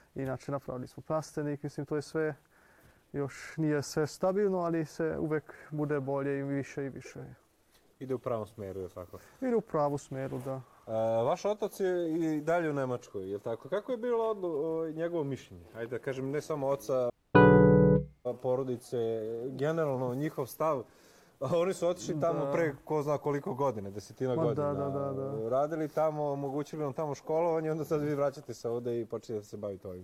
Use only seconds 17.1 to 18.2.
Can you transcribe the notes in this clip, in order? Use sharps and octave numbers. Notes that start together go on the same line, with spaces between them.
B1 D3 F#3 G#4 B4